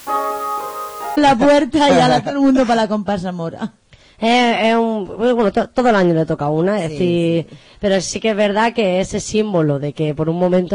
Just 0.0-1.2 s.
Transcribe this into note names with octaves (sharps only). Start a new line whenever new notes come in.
C#4 G#4 D#5 C#6
D#6
A#4 C5
F5 G#5 A#5